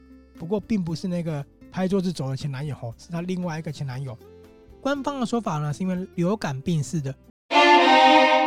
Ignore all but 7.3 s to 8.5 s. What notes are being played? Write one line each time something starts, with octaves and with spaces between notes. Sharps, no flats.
D4 F4
C4 D#4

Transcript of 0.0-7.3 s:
不过，并不是那个拍桌子走的前男友，是他另外一个前男友。官方的说法呢，是因为流感病逝的。